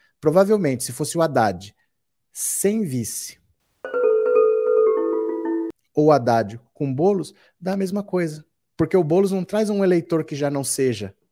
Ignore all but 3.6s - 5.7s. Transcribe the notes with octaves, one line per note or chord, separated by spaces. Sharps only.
C5
B4
A4
B4
A4
B4
A4
G4
E4
F4
F4
E4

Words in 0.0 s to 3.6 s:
Provavelmente, se fosse o Haddad sem vice,